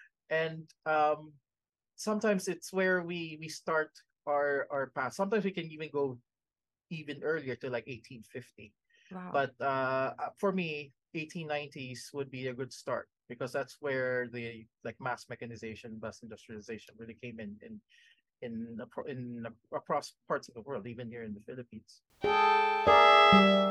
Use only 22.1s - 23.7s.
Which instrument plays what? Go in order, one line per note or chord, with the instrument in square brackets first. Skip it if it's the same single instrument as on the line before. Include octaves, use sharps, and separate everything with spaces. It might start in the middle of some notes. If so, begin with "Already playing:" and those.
[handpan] G#4 [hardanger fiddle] A4 G5
[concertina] G#4 [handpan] A#4 D5 [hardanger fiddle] E5
[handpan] G3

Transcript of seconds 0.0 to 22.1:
and um, sometimes it's where we we start our our path. Sometimes we can even go even earlier to like 1850. Wow. But uh, for me, 1890s would be a good start because that's where the like mass mechanization, mass industrialization really came in in in in across parts of the world, even here in the Philippines.